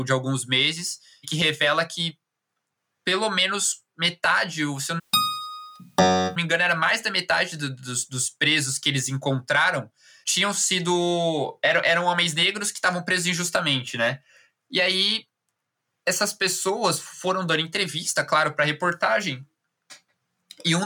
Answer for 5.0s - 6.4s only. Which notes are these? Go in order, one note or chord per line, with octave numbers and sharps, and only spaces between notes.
D#6
F#2